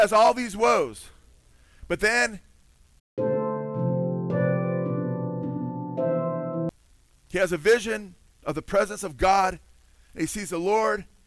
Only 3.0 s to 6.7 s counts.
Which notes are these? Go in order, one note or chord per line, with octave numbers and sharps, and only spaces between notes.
D3 A3 D4 A4 C5
C3 F3 C4
C3 F3 C4 B4 D5
B2 B3 D4
B2 B3 D4
E3 B3 D4 C5 E5
E3